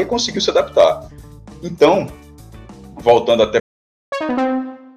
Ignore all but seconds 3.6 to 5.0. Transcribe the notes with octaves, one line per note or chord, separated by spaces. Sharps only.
C#5
D#4
B3
C4